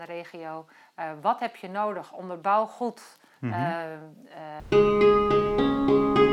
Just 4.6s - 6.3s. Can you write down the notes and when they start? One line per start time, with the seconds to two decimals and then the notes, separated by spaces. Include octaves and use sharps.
4.72 G#3
5.01 G#4
5.30 G#3
5.58 C#4
5.88 G#3
6.16 G#4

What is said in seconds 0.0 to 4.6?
regio: eh, wat heb je nodig? Onderbouw goed. Eh, eh,